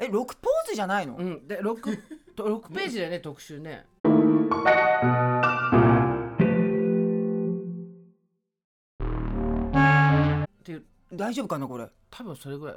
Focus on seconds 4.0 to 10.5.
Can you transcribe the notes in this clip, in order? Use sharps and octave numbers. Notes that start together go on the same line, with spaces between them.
D#3 A3 A#3 E4
C#6
D#5 F#5 A5 F#6 A#6 C#7
B2
D6 F6 E7
C2 A#2
F3 A3 G4 B4
D#1
D#2
D3 C#4
F2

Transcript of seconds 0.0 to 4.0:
え6ポー ズじゃないの、うん。で 6, と6ページだよね特集ね。